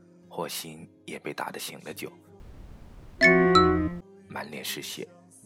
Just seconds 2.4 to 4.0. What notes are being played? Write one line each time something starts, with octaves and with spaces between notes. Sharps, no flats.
F3 C4 F#4 E5 A6 C#7
E2 D#4 E6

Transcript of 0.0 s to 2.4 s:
霍心也被打得醒了酒，